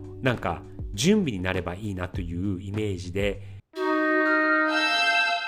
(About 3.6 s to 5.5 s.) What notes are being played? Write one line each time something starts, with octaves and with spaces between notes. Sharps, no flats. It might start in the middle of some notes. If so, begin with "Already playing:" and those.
D#4 F#4
F6
F5 A5 E6 G6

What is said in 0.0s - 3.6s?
なんか準備になればいいなというイメージで